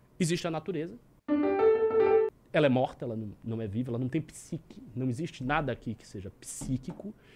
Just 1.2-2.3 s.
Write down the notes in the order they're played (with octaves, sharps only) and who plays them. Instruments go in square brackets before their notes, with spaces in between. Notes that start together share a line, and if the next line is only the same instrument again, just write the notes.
[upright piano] D4
G4
A4
A4
A4
G4
A4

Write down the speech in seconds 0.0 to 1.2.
existe a natureza,